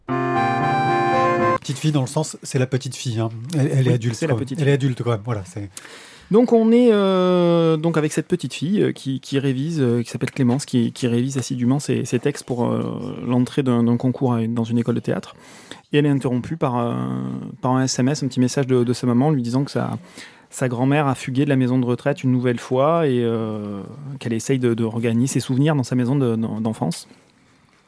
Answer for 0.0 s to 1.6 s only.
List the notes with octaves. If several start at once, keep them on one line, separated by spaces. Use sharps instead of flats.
C3 F4
A#2 G5
D3 G5
D3 F4
A#2 C5
A2 C5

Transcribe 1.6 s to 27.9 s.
Petite fille dans le sens, c'est la petite fille. hein. Elle, elle Oui, est adulte. c'est la quand même. petite Elle est adulte quand même. Voilà, c'est. Donc on est euh, donc avec cette petite fille euh, qui, qui révise, euh, qui s'appelle Clémence, qui, qui révise assidûment ses, ses textes pour euh, l'entrée d'un d'un concours à dans une école de théâtre. Et elle est interrompue par, un- par un SMS, un petit message de, de sa maman lui disant que sa, sa grand-mère a fugué de la maison de retraite une nouvelle fois et qu'elle essaye de, de, regagner ses souvenirs dans sa maison d'enfance.